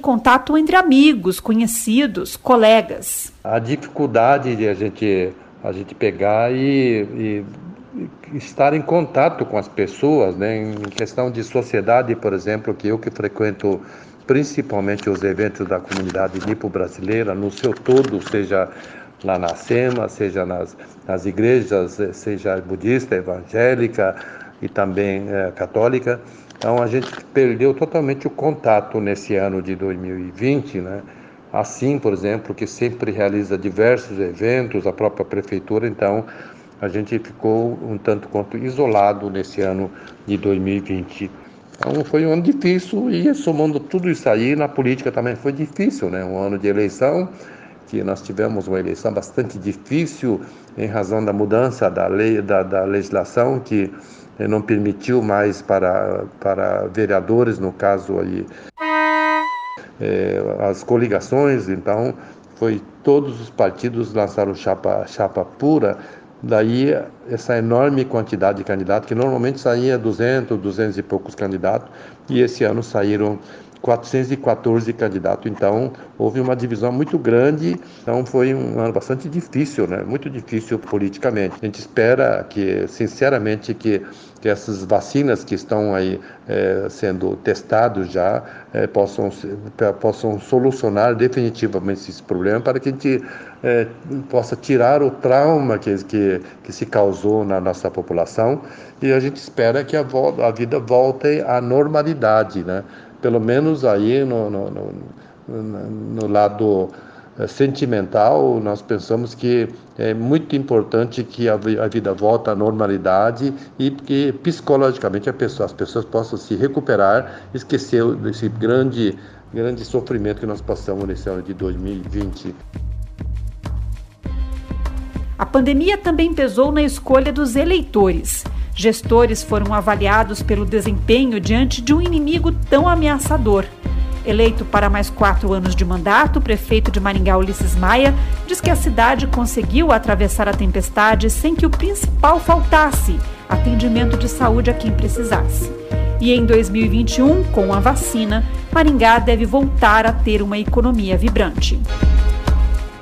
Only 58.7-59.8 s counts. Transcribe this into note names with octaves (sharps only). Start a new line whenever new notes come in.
D#4 B5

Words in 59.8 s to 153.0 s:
eh, as coligações, então foi todos os partidos lançaram chapa, chapa pura, daí essa enorme quantidade de candidatos, que normalmente saía 200, 200 e poucos candidatos, e esse ano saíram 414 candidatos. Então, houve uma divisão muito grande. Então, foi um ano bastante difícil, né? Muito difícil politicamente. A gente espera que, sinceramente, que, que essas vacinas que estão aí é, sendo testadas já é, possam, possam solucionar definitivamente esse problema para que a gente é, possa tirar o trauma que, que, que se causou na nossa população e a gente espera que a, a vida volte à normalidade, né? Pelo menos aí no, no, no, no lado eh, sentimental, nós pensamos que é muito importante que a, vida volte à normalidade e que psicologicamente pessoa, as pessoas possam se recuperar, esquecer desse grande, grande sofrimento que nós passamos nesse ano de 2020. A pandemia também pesou na escolha dos eleitores. Gestores foram avaliados pelo desempenho diante de um inimigo tão ameaçador. Eleito para mais quatro anos de mandato, o prefeito de Maringá, Ulisses Maia, diz que a cidade conseguiu atravessar a tempestade sem que o principal faltasse: atendimento de saúde a quem precisasse. E em 2021, com a vacina, Maringá deve voltar a ter uma economia vibrante.